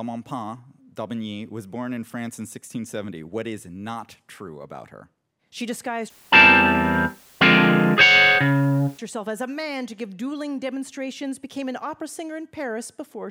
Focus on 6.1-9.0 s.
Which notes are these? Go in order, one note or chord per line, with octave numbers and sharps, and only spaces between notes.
E2 E3 G3 C4 A#4 A5
D3 F3 G#3 C4 A#4
G#4 C5 C#5 F#5
C#3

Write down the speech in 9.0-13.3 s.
herself as a man to give dueling demonstrations, became an opera singer in Paris before